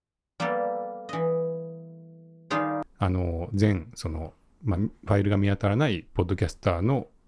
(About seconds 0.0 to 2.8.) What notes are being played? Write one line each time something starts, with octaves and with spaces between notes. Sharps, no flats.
G3 A#3 B3 G4 A4
E3 D#5
D#3 G3 D#4 F4 G4 G#4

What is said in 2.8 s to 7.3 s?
あの、全、その、まあ、ファイルが見当たらないポッドキャスターの、